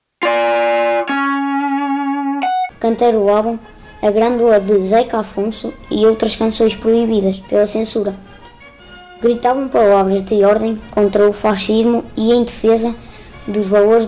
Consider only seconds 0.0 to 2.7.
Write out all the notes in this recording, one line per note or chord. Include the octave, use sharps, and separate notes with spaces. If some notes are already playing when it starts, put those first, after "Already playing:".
F4 D5
C#4
F#5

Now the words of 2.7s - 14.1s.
cantaroavam a grândola de Zeca Afonso e outras canções proibidas pela censura. Gritavam palavras de ordem contra o fascismo e em defesa dos valores